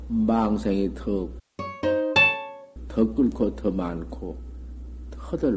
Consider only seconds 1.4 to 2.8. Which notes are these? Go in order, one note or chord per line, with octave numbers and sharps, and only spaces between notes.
C#5
D#4 C5
C#5 A5